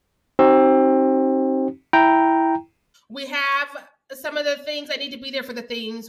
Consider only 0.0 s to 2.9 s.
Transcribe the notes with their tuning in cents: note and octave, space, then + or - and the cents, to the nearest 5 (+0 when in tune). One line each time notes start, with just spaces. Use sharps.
C4 +20 D#4 +0 G4 -45
E4 -5 G5 +0 A#5 +0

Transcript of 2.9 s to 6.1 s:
We have some of the things that need to be there for the themes.